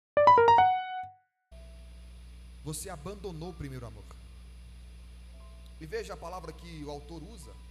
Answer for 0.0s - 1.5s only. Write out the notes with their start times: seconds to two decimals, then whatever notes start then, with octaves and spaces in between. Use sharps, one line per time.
0.17 D5
0.27 B5
0.38 A#4
0.48 A#5
0.58 F#5